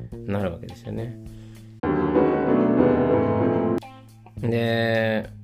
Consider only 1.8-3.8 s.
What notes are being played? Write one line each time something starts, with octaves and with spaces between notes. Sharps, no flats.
D#2 D3 F#3
D#3 G#3 C#4 F#4 B4
B2 F#3 A3 D4
E2 C3 D#3 G#3 B3
G#2 E3 A3
A#2 F3 A3 C4